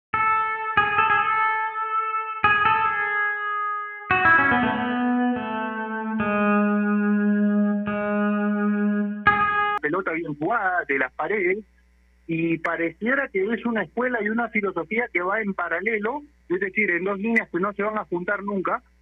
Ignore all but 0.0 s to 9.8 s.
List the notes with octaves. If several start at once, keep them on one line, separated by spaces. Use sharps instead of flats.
A4
G#4
A4
G#4
A4
G#4
A4
G#4
F#4
E4
C#4
B3
A3
B3
A3
G#3
G#3
G#4
G#4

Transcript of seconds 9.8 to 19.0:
pelota bien jugada, de las paredes, y pareciera que es una escuela y una filosofía que va en paralelo, es decir, en dos líneas que no se van a juntar nunca,